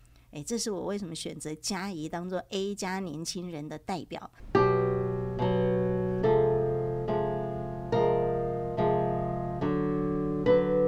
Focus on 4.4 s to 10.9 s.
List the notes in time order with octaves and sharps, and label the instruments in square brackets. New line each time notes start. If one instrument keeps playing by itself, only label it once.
[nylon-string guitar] B2 F#3 G4
B2 F#3
C3 F3 G#3 A4
C3 F3 G#3
C3 F3 G#3 A#4
C3 F3 G#3
D3 F#3
D3 F#3 B4